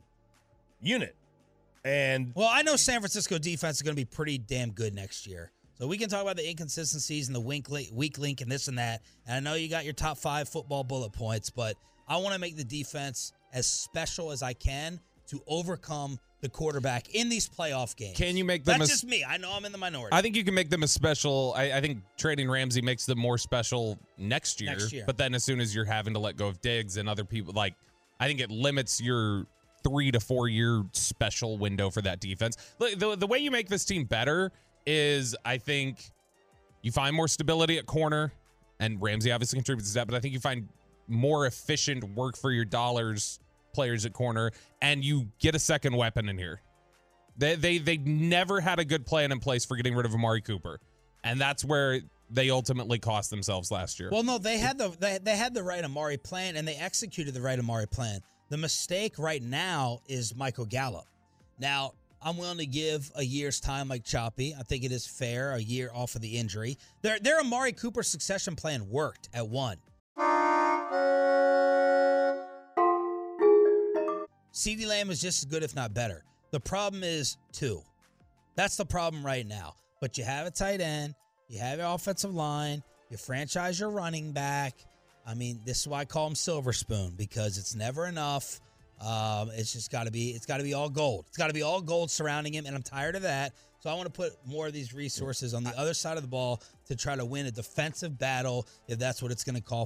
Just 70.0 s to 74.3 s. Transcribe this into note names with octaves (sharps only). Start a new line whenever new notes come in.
D4 D#4 F4
C#4 F#4
F4 A4 F5 G5 A#5 C6
E4 F4 G#4 G#5
D5
E4 D#5 A#5
D6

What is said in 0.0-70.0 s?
unit, and Well, I know San Francisco defense is going to be pretty damn good next year. So we can talk about the inconsistencies and the weak link, weak link and this and that. And I know you got your top five football bullet points, but I want to make the defense as special as I can to overcome the quarterback in these playoff games. Can you make them That's as- just me. I know I'm in the minority. I think you can make them a special. I, I think trading Ramsey makes them more special next year. Next year. But then as soon as you're having to let go of Diggs and other people, like I think it limits your three to four year special window for that defense. Look, the the way you make this team better is I think you find more stability at corner, and Ramsey obviously contributes to that. But I think you find more efficient work for your dollars players at corner, and you get a second weapon in here. They they they never had a good plan in place for getting rid of Amari Cooper, and that's where they ultimately cost themselves last year. Well, no, they had the they, they had the right Amari plan and they executed the right Amari plan. The mistake right now is Michael Gallup. Now, I'm willing to give a year's time like Choppy. I think it is fair, a year off of the injury. Their their Amari Cooper succession plan worked at one.